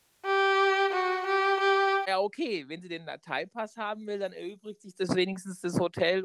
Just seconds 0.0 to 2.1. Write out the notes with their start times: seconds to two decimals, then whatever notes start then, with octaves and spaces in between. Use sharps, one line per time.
0.25 G4
0.92 F#4
1.26 G4
1.60 G4